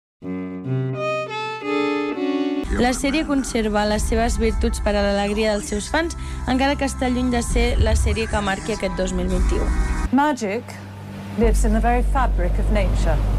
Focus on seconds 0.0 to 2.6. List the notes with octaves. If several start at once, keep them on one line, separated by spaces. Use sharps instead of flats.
F#2
C3
D#5
A4
D4 G#4 A4
C#4 D4 F#4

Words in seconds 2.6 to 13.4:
La sèrie conserva les seves virtuts per a l'alegria dels seus fans, encara que està lluny de ser la sèrie que marqui aquest 2021. Magic lives in the very fabric of nature.